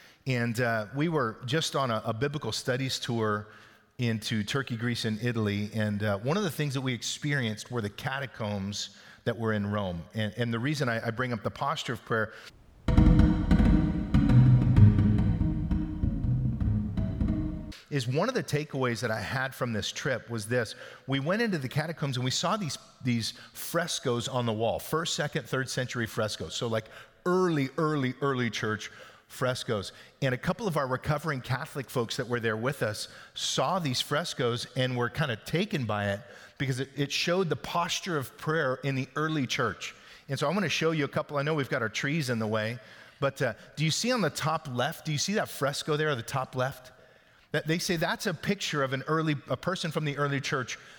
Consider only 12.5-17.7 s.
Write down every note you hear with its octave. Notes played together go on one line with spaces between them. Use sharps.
E3
D#3
E3
D#3
D#3
E3
D#3
C#3
B2
B2
F#2
G#2
G#2
E3
D#3
D#3
C#3
B2
A#2
F#2
G#2
F#2
E3
D#3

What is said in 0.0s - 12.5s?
And uh, we were just on a, a, biblical studies tour into Turkey, Greece, and Italy. And uh, one of the things that we experienced were the catacombs that were in Rome. And, and the reason I, I bring up the posture of prayer